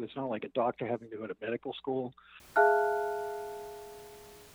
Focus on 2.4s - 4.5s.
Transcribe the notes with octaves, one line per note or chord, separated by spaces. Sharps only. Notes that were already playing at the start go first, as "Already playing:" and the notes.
G#4 E5 F5 A5 F6 F#6